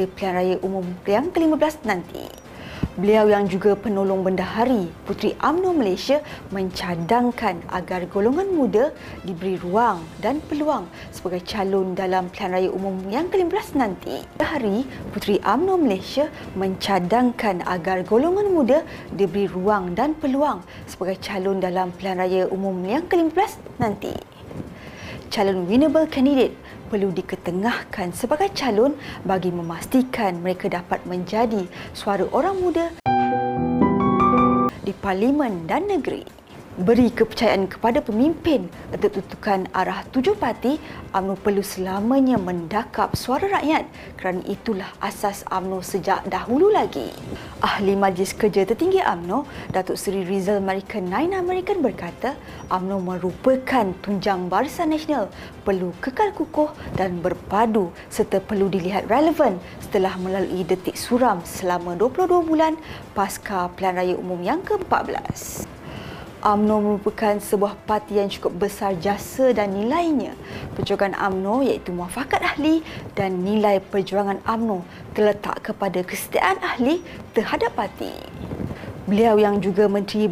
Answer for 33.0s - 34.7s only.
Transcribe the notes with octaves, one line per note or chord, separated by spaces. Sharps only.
B2 G5
B3
E2
G3 B5
C#6
B2
D6
B3
D6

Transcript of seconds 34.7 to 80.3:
di parlimen dan negeri beri kepercayaan kepada pemimpin untuk tentukan arah tujuh parti, UMNO perlu selamanya mendakap suara rakyat kerana itulah asas UMNO sejak dahulu lagi. Ahli Majlis Kerja Tertinggi UMNO, Datuk Seri Rizal Marikan Nine American berkata, UMNO merupakan tunjang barisan nasional perlu kekal kukuh dan berpadu serta perlu dilihat relevan setelah melalui detik suram selama 22 bulan pasca Pilihan Raya Umum yang ke-14. UMNO merupakan sebuah parti yang cukup besar jasa dan nilainya. Perjuangan UMNO iaitu muafakat ahli dan nilai perjuangan UMNO terletak kepada kesetiaan ahli terhadap parti. Beliau yang juga Menteri